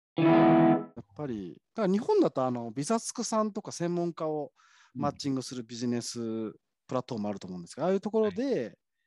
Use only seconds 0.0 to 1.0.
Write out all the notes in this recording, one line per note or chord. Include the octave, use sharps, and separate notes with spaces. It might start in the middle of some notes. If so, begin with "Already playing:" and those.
D#3 E3 G#3 B3 E4